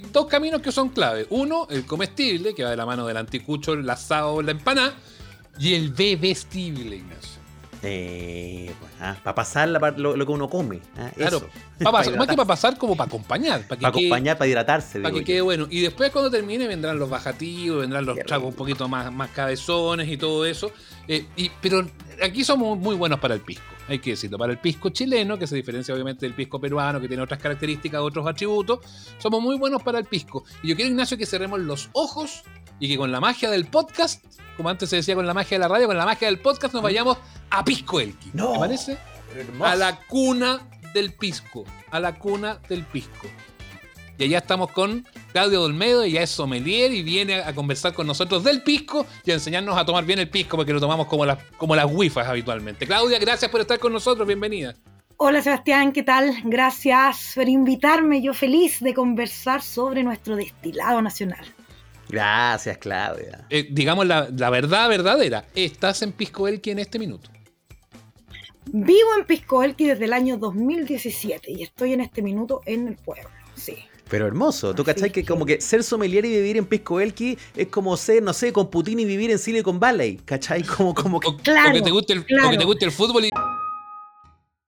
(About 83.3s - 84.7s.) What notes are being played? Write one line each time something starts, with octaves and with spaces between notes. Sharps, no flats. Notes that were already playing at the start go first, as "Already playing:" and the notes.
G#5 D#6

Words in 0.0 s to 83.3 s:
dos caminos que son clave. Uno, el comestible, que va de la mano del anticucho, el asado, la empanada. Y el bebestible, Ignacio. Eh, para pasar la par- lo, lo que uno come. ah, Claro, eso. pa' pasar- Pa' más que para pasar, como para acompañar. Para que, Para quede- acompañar, para hidratarse. para que yo. quede bueno. Y después, cuando termine, vendrán los bajativos, vendrán los tragos un poquito más, más cabezones y todo eso. Eh, y, pero aquí somos muy buenos para el pisco, hay que decirlo. Para el pisco chileno, que se diferencia obviamente del pisco peruano, que tiene otras características, otros atributos, somos muy buenos para el pisco. Y yo quiero, Ignacio, que cerremos los ojos y que con la magia del podcast, como antes se decía con la magia de la radio, con la magia del podcast nos vayamos a Pisco Elqui. No. ¿Te parece? A la cuna del pisco. A la cuna del pisco. Y allá estamos con Claudio Dolmedo, ella es sommelier y viene a conversar con nosotros del pisco y a enseñarnos a tomar bien el pisco porque lo tomamos como las, como las wifas habitualmente. Claudia, gracias por estar con nosotros, bienvenida. Hola Sebastián, ¿qué tal? Gracias por invitarme. Yo feliz de conversar sobre nuestro destilado nacional. Gracias, Claudia. Eh, digamos la, la verdad verdadera, estás en Pisco Elqui en este minuto. Vivo en Pisco Elqui desde el año 2017 y estoy en este minuto en el pueblo. Sí. Pero hermoso. ¿Tú Así cachai que que- como que ser sommelier y vivir en Pisco Elqui es como ser, no sé, con Putin y vivir en Silicon Valley? ¿Cachai? Como, como que, O, Claro, o que te guste el, o claro. que te guste el fútbol y